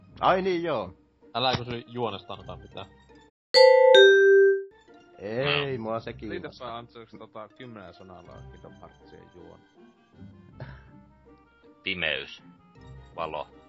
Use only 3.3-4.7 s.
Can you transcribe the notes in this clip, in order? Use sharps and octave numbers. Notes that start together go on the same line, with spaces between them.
B4 C5 A5
G4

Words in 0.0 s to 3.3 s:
Ai niin joo. Älä kysy juonesta ainakaan mitään.